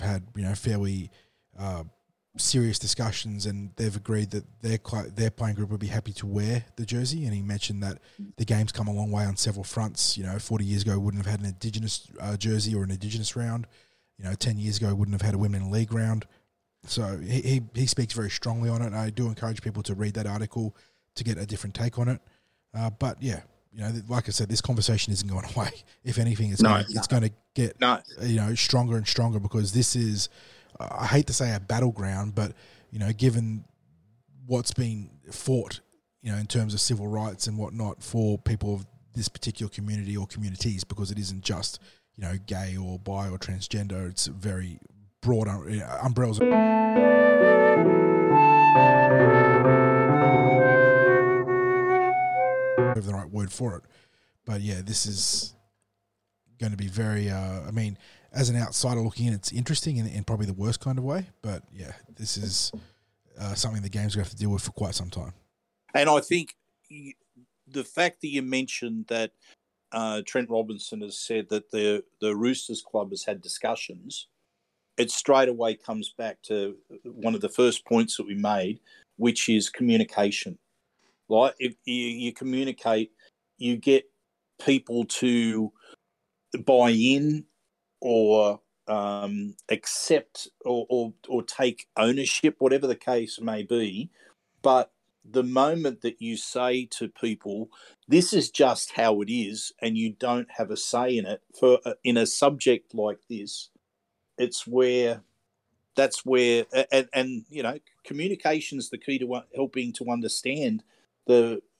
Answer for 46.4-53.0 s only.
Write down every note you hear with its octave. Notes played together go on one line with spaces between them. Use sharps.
B3
A3 A5
B3 D5
F#3 A4
E3
F#3 A4
D3 A5
C3 D5
C3
B2 A4
B2
C3 A4
D3 F#5
C3
B2
C3
C5
F#4
F#4
F#5
C5
B2 F#4